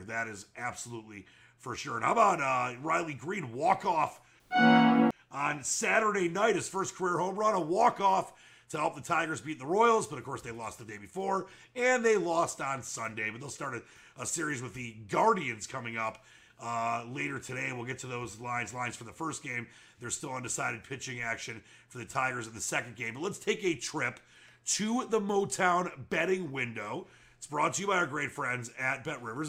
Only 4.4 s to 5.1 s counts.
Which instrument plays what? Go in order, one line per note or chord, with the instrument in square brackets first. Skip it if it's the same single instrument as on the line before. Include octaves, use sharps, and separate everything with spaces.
[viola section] E3 A#3 C#4 F#5